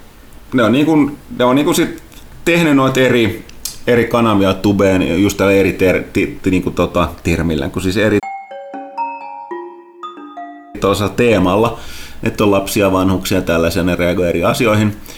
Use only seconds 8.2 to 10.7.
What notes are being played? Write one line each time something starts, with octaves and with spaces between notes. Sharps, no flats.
G5
C#5
C#4
A#5
G#5
F4
D#6
D4
F5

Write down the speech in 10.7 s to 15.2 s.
tuollaisella teemalla, että on lapsia, vanhuksia ja tällaisia, ne reagoi eri asioihin.